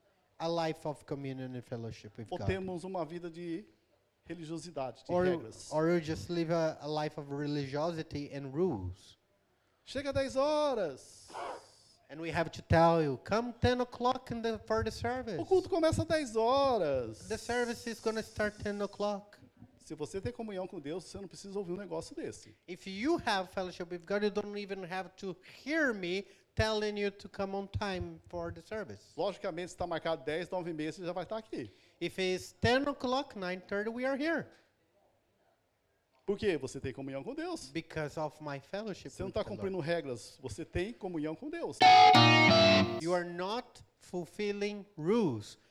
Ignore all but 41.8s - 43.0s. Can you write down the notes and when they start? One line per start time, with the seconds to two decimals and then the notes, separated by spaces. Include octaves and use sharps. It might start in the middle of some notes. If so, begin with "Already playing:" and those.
41.82 A4 F#5 G#5
42.15 A#2 D#4
42.48 G2 E5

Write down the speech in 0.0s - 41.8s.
a life of communion and fellowship with Ou God. temos uma vida de religiosidade, de Or, regras. or you just live a, a life of religiosity and rules. Chega 10 horas. And we have to tell you, come 10 o'clock in the, for the service. O culto começa às 10 horas. The service is going to start 10 o'clock. Se você tem comunhão com Deus, você não precisa ouvir um negócio desse. If you have fellowship with God, you don't even have to hear me telling you to come on time for the service. Logicamente, se está marcado 10, 9 e meia, você já vai estar aqui. If it's 10 o'clock, 9.30, we are here. Por quê? Você tem comunhão com Deus. Because of my fellowship Você não está cumprindo regras, você tem comunhão com Deus.